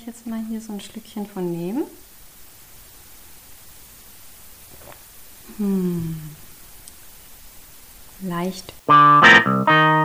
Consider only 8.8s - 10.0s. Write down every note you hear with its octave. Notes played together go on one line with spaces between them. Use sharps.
D3
A2 F3 B3 C4 A#4
C2
D#3 D#4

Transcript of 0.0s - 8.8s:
jetzt mal hier so ein Schlückchen von nehmen. Hm. Leicht